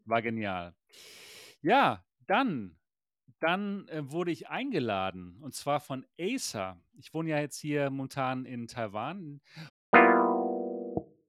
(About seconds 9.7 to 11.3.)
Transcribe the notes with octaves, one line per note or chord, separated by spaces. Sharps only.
G3 A#3 B3 E4 F4